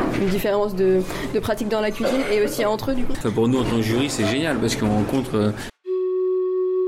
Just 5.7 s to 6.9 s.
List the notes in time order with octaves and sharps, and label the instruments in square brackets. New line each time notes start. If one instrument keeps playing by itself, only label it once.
[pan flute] F#4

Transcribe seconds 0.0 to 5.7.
une différence de, de pratique dans la cuisine et aussi entre eux du coup enfin, Pour nous en tant que jury c'est génial parce qu'on rencontre euh,